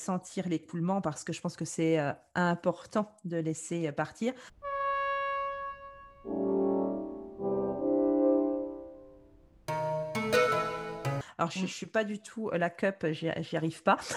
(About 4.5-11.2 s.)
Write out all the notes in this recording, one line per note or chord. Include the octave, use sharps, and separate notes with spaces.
C#5
A#2 G3 A3 C#4 D#4 G4
E2 C3 G3 G4
D4 E4 G4 C5
D#3
A3
A4 B4 D#5
E3
C#3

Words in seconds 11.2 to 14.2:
Alors, je ne mmh. suis pas du tout euh, la cup, j'y arrive pas,